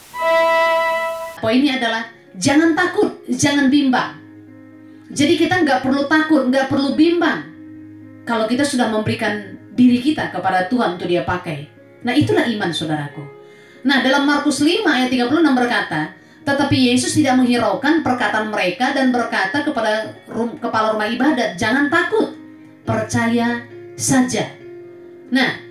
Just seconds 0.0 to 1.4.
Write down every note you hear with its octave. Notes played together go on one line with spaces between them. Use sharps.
E5 B5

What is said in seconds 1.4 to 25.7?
poinnya adalah jangan takut, jangan bimbang. Jadi kita nggak perlu takut, nggak perlu bimbang. Kalau kita sudah memberikan diri kita kepada Tuhan untuk dia pakai. Nah itulah iman saudaraku. Nah dalam Markus 5 ayat 36 berkata, tetapi Yesus tidak menghiraukan perkataan mereka dan berkata kepada rum, kepala rumah ibadat, jangan takut, percaya saja. Nah,